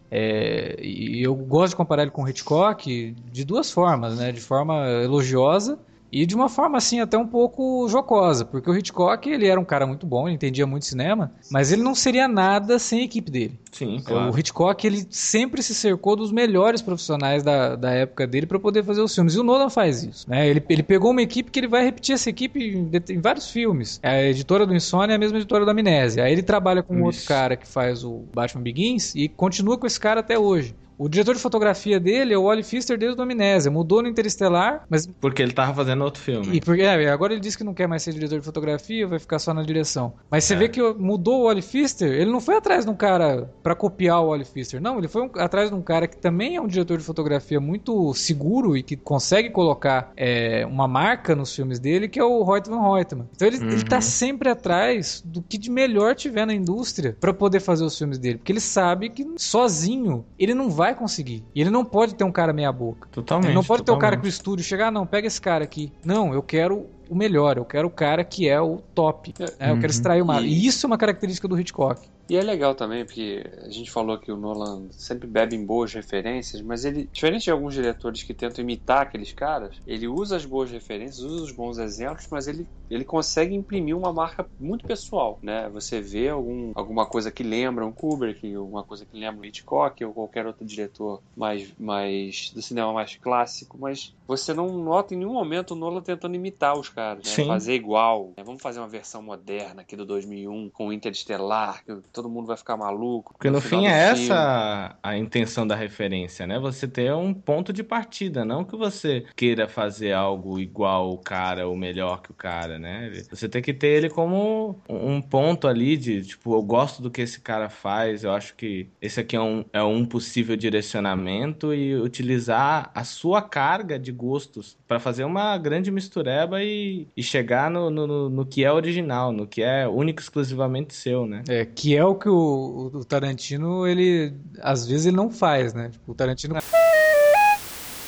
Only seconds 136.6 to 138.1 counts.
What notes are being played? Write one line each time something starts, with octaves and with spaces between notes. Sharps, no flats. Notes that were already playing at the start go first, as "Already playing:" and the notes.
E5
D#5
D5
G#5